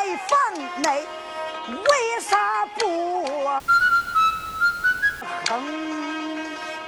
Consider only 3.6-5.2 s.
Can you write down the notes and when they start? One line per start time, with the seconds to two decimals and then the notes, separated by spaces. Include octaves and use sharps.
3.68 F6
3.80 F#6
3.91 F6
4.15 E6
4.61 F6
4.84 F#6
5.02 G#6